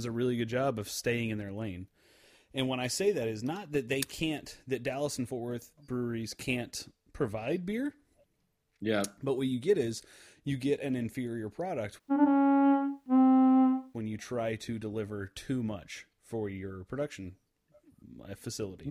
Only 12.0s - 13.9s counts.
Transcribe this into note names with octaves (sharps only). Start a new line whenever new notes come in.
C#4
D4
C#4
C4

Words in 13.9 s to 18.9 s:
when you try to deliver too much for your production facility.